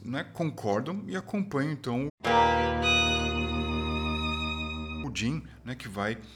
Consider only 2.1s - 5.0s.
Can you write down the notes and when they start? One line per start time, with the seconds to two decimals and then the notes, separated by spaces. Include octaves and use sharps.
2.24 D#2 A#2 A#3 G4 B4
2.82 D#6 F#6
3.22 D#6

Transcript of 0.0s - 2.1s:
né, concordam e acompanham então